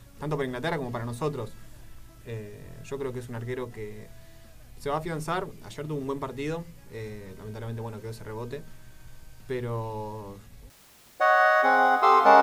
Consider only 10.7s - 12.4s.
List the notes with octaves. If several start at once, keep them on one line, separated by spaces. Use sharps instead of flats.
C#5 D#5 F#5
C4 G#4 F#5
G4 A4 F5 C6 D#6 E6
G#3 C#4 G#4 A#4 F#5 A5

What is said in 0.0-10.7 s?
tanto para Inglaterra como para nosotros. Eh, yo creo que es un arquero que se va a afianzar. Ayer tuvo un buen partido, eh, lamentablemente bueno quedó ese rebote, pero